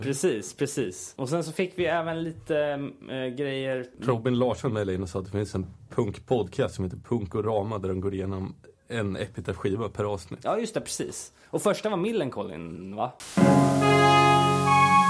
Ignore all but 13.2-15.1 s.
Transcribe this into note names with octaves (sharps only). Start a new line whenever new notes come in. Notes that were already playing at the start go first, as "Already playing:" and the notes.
F#2 C#3
F4 G#4
G#5 C#6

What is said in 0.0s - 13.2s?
Precis, precis. Och sen så fick vi även lite äh, grejer. Robin Larsson mejlade in och sa att det finns en punkpodcast som heter Punk och Rama där de går igenom en epitaph-skiva per avsnitt. Ja, just det, precis. Och första var Millencolin, va?